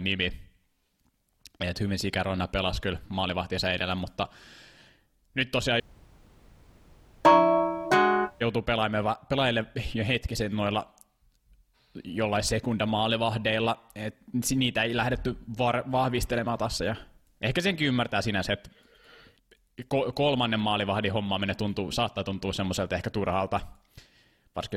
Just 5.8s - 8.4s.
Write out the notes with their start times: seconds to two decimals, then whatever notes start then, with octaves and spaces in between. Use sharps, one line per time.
7.25 E4 D5 A#5 C#6
7.91 G#3 F#4